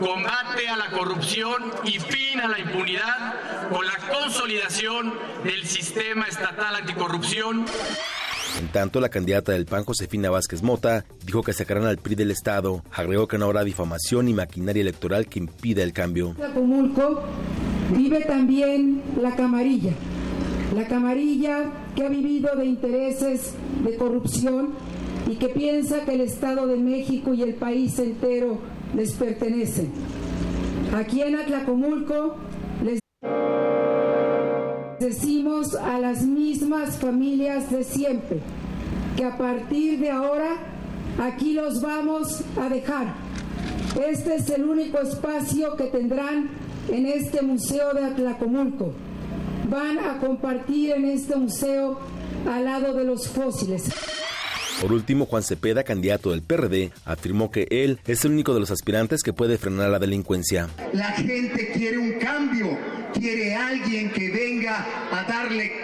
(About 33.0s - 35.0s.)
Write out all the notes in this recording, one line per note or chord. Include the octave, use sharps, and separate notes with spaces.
D2 C#3 G3 A#3 C4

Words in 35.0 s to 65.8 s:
decimos a las mismas familias de siempre que a partir de ahora aquí los vamos a dejar. Este es el único espacio que tendrán en este museo de Atlacomulco. Van a compartir en este museo al lado de los fósiles. Por último, Juan Cepeda, candidato del PRD, afirmó que él es el único de los aspirantes que puede frenar la delincuencia. La gente quiere un cambio, quiere alguien que venga a darle